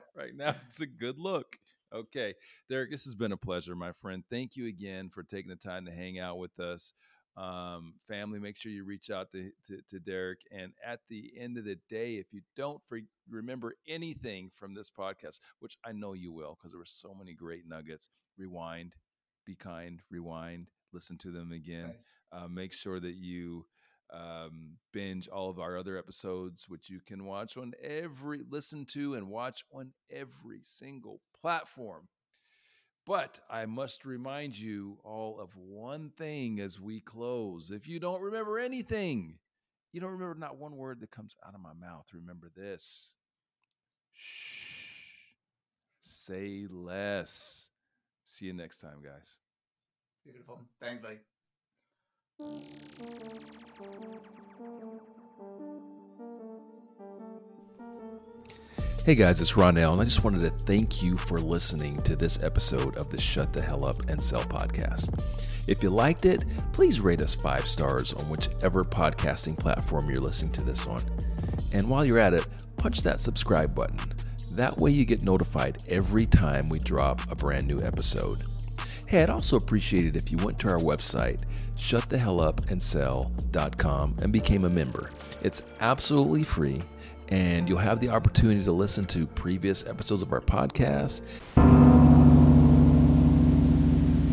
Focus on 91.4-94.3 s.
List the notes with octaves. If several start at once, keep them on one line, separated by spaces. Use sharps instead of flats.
A1 D#2 D3 B3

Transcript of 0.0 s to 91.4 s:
Right now, it's a good look. Okay. Derek, this has been a pleasure, my friend. Thank you again for taking the time to hang out with us um, family, make sure you reach out to, to, to, Derek. And at the end of the day, if you don't free, remember anything from this podcast, which I know you will, because there were so many great nuggets, rewind, be kind, rewind, listen to them again. Uh, make sure that you um, binge all of our other episodes, which you can watch on every, listen to and watch on every single platform but I must remind you all of one thing as we close. If you don't remember anything, you don't remember not one word that comes out of my mouth. Remember this. Shh. Say less. See you next time, guys. Beautiful. Thanks, buddy. Hey guys, it's Ronnell, and I just wanted to thank you for listening to this episode of the Shut the Hell Up and Sell podcast. If you liked it, please rate us five stars on whichever podcasting platform you're listening to this on. And while you're at it, punch that subscribe button. That way you get notified every time we drop a brand new episode. Hey, I'd also appreciate it if you went to our website, shutthehellupandsell.com, and became a member. It's absolutely free and you'll have the opportunity to listen to previous episodes of our podcast,